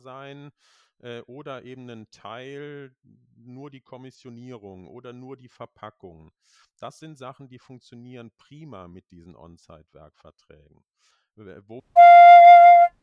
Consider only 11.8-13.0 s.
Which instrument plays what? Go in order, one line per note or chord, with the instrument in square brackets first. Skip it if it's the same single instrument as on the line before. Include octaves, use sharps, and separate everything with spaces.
[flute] F5